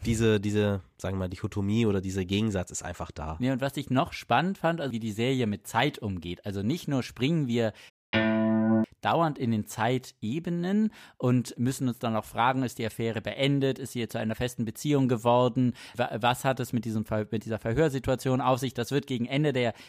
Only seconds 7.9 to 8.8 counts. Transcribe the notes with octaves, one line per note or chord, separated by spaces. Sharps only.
A2